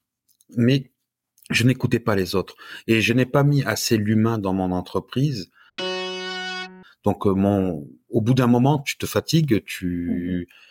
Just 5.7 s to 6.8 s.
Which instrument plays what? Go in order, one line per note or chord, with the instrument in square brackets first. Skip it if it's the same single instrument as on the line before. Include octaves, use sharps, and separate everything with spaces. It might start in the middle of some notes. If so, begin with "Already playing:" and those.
[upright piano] F#3 [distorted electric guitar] F#4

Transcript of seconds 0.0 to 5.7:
Mais je n'écoutais pas les autres. Et je n'ai pas mis assez l'humain dans mon entreprise.